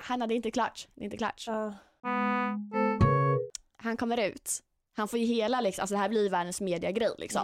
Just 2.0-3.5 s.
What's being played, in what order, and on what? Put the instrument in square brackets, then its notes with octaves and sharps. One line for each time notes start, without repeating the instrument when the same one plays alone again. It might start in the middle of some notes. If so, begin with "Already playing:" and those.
[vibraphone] G#3 [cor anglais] B3
[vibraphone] G#3 B3 C5 [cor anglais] A4
[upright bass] C#3 [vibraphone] G#4 A#4 B4 [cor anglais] C#5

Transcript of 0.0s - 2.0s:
Han hade inte klart. Det är inte klart. ja.